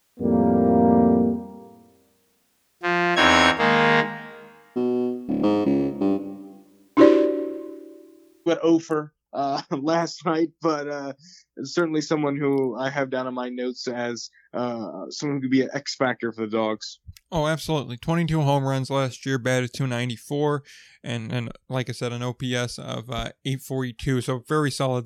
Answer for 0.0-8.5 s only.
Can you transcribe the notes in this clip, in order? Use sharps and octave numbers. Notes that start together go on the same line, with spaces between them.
F2 A2 G3 A#3
F3
E2 C4 D#4 C#5 G#6
D#3 G#3 A#3
B2
D1
G#2
C#2
G2
D4 E4 F#4 G4 C5 D5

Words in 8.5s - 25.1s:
went over uh, last night, but uh, certainly someone who I have down in my notes as uh, someone who could be an X factor for the dogs. Oh, absolutely. 22 home runs last year, batted 294, and, and like I said, an OPS of uh, 842. So very solid